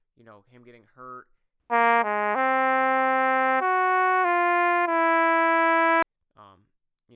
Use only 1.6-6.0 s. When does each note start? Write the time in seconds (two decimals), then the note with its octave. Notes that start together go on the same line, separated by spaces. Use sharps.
1.72 A#3
2.04 G#3
2.35 C4
3.62 F#4
4.24 F4
4.88 E4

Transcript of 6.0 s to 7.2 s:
Um, you